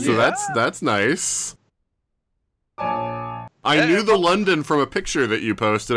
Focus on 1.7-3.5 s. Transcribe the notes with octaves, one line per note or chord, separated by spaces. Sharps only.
A#1 C#5 G#5 A5 D6